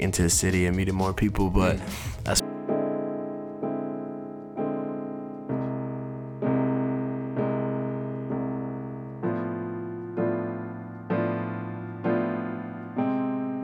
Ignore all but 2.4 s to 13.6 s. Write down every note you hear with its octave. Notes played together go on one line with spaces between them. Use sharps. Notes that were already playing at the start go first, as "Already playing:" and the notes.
Already playing: D3 G#3 C4 E4
D3 G#3 C4 E4
D3 G#3 C4 E4
D3 G#3 C4 E4
C2 C3 G#3
C2 C3 G#3
C2 C3 G#3
C2 C3 G#3
A2 F3 B3 D4 F4
A2 F3 B3 D4 F4
A2 F3 B3 D4 F4
A2 F3 B3 D4 F4
C3 G#3 C4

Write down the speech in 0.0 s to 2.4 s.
into the city, and meeting more people. But as